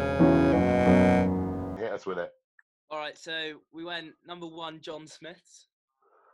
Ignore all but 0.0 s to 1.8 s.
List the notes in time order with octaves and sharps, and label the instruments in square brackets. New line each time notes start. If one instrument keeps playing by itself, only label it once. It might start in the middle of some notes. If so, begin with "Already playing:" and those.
Already playing: [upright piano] E1 [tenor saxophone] C#3
[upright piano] E2 E3 C#4 F#4
[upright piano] F#1 [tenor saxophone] B2
[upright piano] F#2 F#3 B3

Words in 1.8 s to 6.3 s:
Hit us with it. All right, so we went number one, John Smiths,